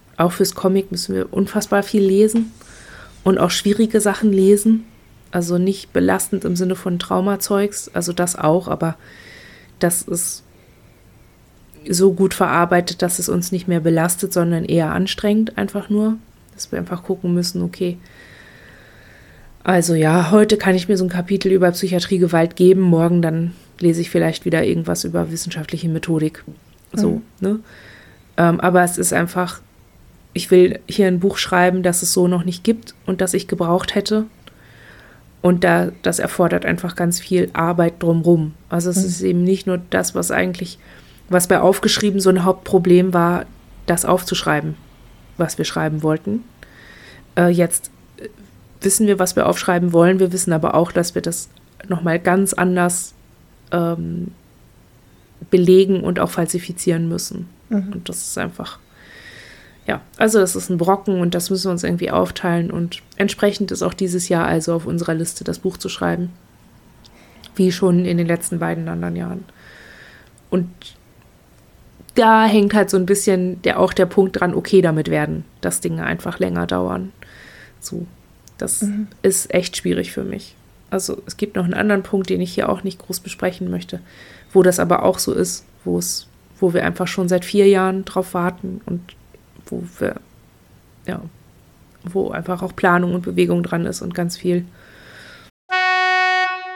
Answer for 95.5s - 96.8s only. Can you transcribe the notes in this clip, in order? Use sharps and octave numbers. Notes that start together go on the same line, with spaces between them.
F#4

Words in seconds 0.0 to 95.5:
auch fürs Comic müssen wir unfassbar viel lesen und auch schwierige Sachen lesen. Also nicht belastend im Sinne von Traumazeugs, also das auch, aber das ist so gut verarbeitet, dass es uns nicht mehr belastet, sondern eher anstrengend einfach nur dass wir einfach gucken müssen, okay. Also ja, heute kann ich mir so ein Kapitel über Psychiatrie Gewalt geben, morgen dann lese ich vielleicht wieder irgendwas über wissenschaftliche Methodik. So, mhm. ne? Ähm, aber es ist einfach, ich will hier ein Buch schreiben, das es so noch nicht gibt und das ich gebraucht hätte. Und da, das erfordert einfach ganz viel Arbeit drumrum. Also es mhm. ist eben nicht nur das, was eigentlich, was bei aufgeschrieben so ein Hauptproblem war, das aufzuschreiben, was wir schreiben wollten. Äh, jetzt wissen wir, was wir aufschreiben wollen. Wir wissen aber auch, dass wir das nochmal ganz anders ähm, belegen und auch falsifizieren müssen. Mhm. Und das ist einfach, ja, also das ist ein Brocken und das müssen wir uns irgendwie aufteilen. Und entsprechend ist auch dieses Jahr also auf unserer Liste, das Buch zu schreiben. Wie schon in den letzten beiden anderen Jahren. Und da hängt halt so ein bisschen der, auch der Punkt dran, okay damit werden, dass Dinge einfach länger dauern. So, das mhm. ist echt schwierig für mich. Also es gibt noch einen anderen Punkt, den ich hier auch nicht groß besprechen möchte, wo das aber auch so ist, wo es, wo wir einfach schon seit vier Jahren drauf warten und wo wir, ja, wo einfach auch Planung und Bewegung dran ist und ganz viel,